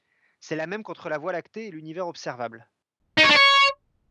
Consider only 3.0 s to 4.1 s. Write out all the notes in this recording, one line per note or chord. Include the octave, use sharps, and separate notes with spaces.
D#4
C#5
D4
C#5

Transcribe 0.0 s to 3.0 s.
c'est la même qu'entre la Voie lactée et l'univers observable.